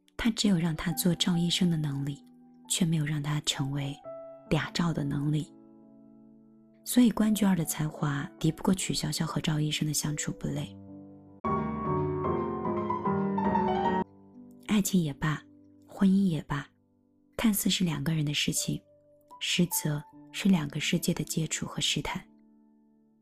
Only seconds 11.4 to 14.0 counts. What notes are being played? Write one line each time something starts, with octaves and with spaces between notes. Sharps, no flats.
D2 C3 D#3 G3 C#6
F#2 D3 F#3 C#6
E2 C3 F3 A3 C6
G#2 F3 G#3 B5
C6
B5
G2 D#3 G3 B5
A5
C#2 B2 F#3 A#5
A5
F#5
G5
F#3 A3 A#5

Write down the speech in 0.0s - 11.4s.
他只有让他做赵医生的能力，却没有让他成为俩赵的能力。所以关雎尔的才华敌不过曲筱绡和赵医生的相处不累。